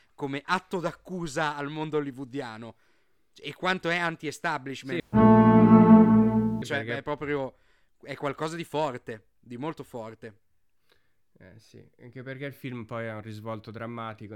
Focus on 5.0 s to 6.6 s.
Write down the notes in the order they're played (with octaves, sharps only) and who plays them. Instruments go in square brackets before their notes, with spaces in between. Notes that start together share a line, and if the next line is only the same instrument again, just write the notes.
[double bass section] A#1 A3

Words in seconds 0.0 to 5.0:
come, atto d'accusa al mondo hollywoodiano. E quanto è anti-establishment,